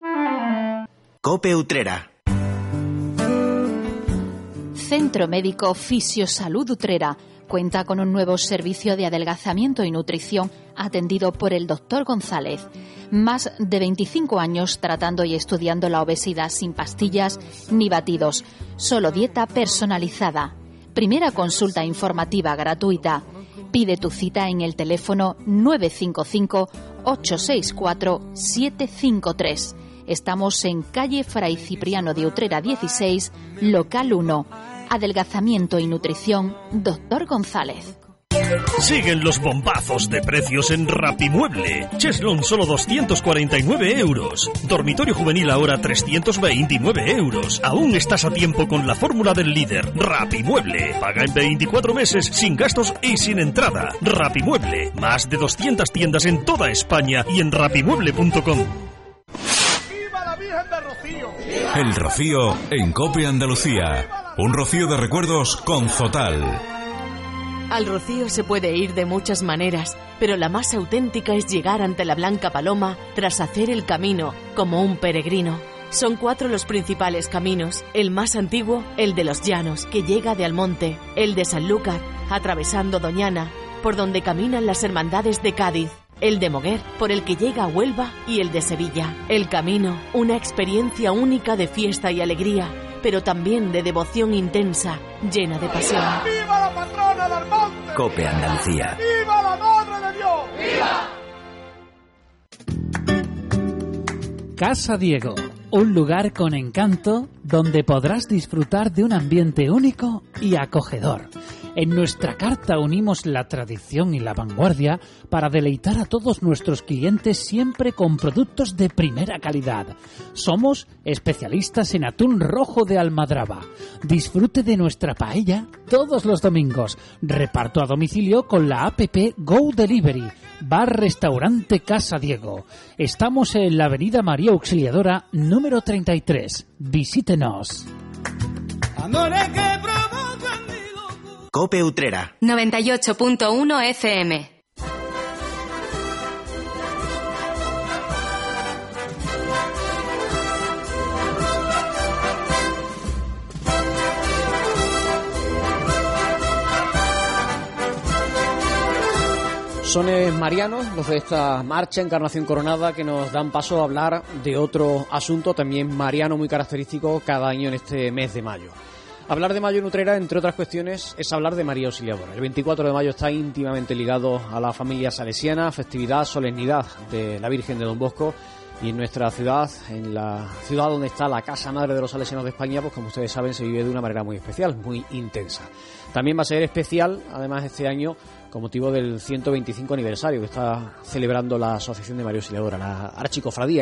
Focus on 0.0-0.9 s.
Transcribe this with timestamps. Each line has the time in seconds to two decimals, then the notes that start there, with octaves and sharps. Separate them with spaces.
0.03 E4
0.14 D4
0.27 C4
0.38 A#3
0.50 A3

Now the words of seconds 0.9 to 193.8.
Cope Utrera. Centro Médico Fisiosalud Utrera cuenta con un nuevo servicio de adelgazamiento y nutrición atendido por el doctor González. Más de 25 años tratando y estudiando la obesidad sin pastillas ni batidos, solo dieta personalizada. Primera consulta informativa gratuita. Pide tu cita en el teléfono 955 864 753 Estamos en calle Fray Cipriano de Utrera 16, local 1. Adelgazamiento y nutrición, doctor González. Siguen los bombazos de precios en Rapimueble. Cheslon solo 249 euros. Dormitorio juvenil ahora 329 euros. Aún estás a tiempo con la fórmula del líder. Rapimueble. Paga en 24 meses sin gastos y sin entrada. Rapimueble. Más de 200 tiendas en toda España y en rapimueble.com. El Rocío en Copia Andalucía. Un rocío de recuerdos con Zotal. Al Rocío se puede ir de muchas maneras, pero la más auténtica es llegar ante la Blanca Paloma tras hacer el camino, como un peregrino. Son cuatro los principales caminos. El más antiguo, el de los Llanos, que llega de Almonte. El de Sanlúcar, atravesando Doñana, por donde caminan las hermandades de Cádiz el de Moguer, por el que llega a Huelva, y el de Sevilla. El camino, una experiencia única de fiesta y alegría, pero también de devoción intensa, llena de pasión. ¡Viva la patrona del monte! Cope Andalucía. ¡Viva la Madre de Dios! ¡Viva! Casa Diego, un lugar con encanto donde podrás disfrutar de un ambiente único y acogedor En nuestra carta unimos la tradición y la vanguardia para deleitar a todos nuestros clientes siempre con productos de primera calidad. Somos especialistas en atún rojo de almadraba. Disfrute de nuestra paella todos los domingos. Reparto a domicilio con la APP Go Delivery. Bar Restaurante Casa Diego. Estamos en la Avenida María Auxiliadora número 33. Visítenos. Cope Utrera. 98.1 FM. Sones marianos, los de esta marcha Encarnación Coronada, que nos dan paso a hablar de otro asunto también mariano muy característico cada año en este mes de mayo. Hablar de Mayo en Utrera, entre otras cuestiones, es hablar de María Auxiliadora. El 24 de mayo está íntimamente ligado a la familia salesiana, festividad, solemnidad de la Virgen de Don Bosco. Y en nuestra ciudad, en la ciudad donde está la Casa Madre de los Salesianos de España, pues como ustedes saben, se vive de una manera muy especial, muy intensa. También va a ser especial, además, este año, con motivo del 125 aniversario que está celebrando la Asociación de María Auxiliadora, la Archicofradía,